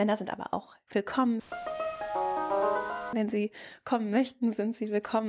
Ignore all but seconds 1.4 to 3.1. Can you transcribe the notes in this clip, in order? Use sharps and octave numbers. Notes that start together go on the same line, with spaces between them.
F5
D#5
D#5
G#5
F#3
D#4
G3
G#3
B4
F5